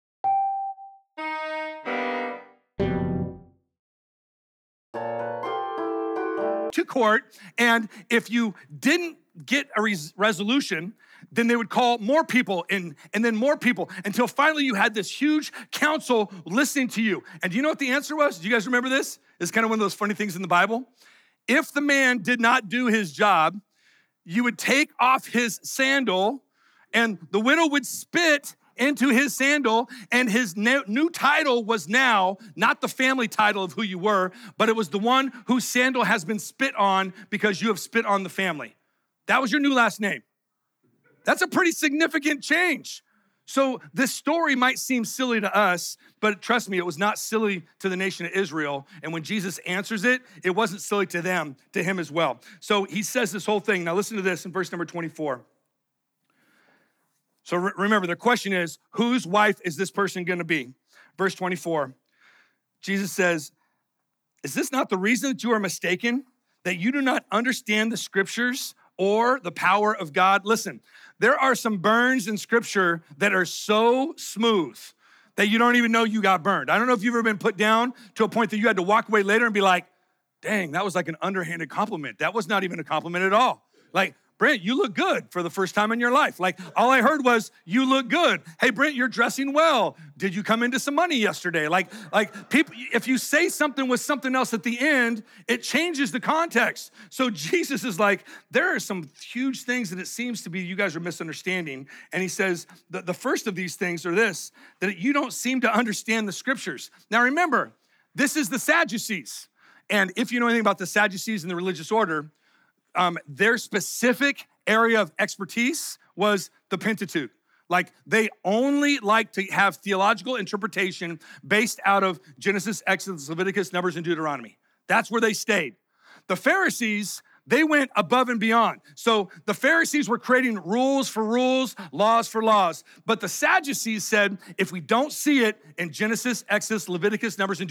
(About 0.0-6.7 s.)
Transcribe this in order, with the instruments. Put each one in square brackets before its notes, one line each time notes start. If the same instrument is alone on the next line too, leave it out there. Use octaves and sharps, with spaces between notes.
[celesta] G5
[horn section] D#4
D3 G3 A#3 B3 D#4
[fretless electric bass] F#1 F2 B2 G3
[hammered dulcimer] A#2 C#5 A5
B4
F4 G4 A4 C6
E4
F#4 G4 G5 C6
G3 A3